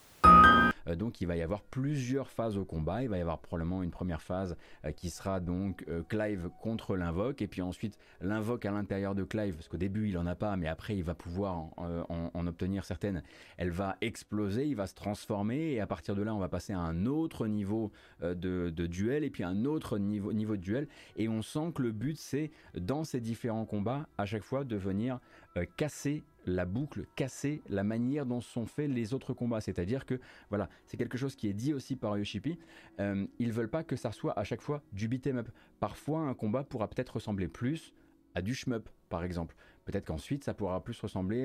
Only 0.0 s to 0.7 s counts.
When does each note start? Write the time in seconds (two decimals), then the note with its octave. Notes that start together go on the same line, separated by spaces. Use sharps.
0.24 A#1 D#6
0.44 G6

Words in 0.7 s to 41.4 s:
Euh, donc il va y avoir plusieurs phases au combat. Il va y avoir probablement une première phase euh, qui sera donc euh, Clive contre l'invoque et puis ensuite l'invoque à l'intérieur de Clive parce qu'au début il en a pas mais après il va pouvoir en, obtenir certaines. Elle va exploser, il va se transformer et à partir de là on va passer à un autre niveau de, duel et puis un autre niveau, niveau de duel et on sent que le but c'est dans ces différents combats à chaque fois de venir casser la boucle, casser la manière dont sont faits les autres combats. C'est-à-dire que, voilà, c'est quelque chose qui est dit aussi par Yoshipi. Euh, ils veulent pas que ça soit à chaque fois du beat'em up. Parfois, un combat pourra peut-être ressembler plus à du shmup, par exemple. Peut-être qu'ensuite, ça pourra plus ressembler.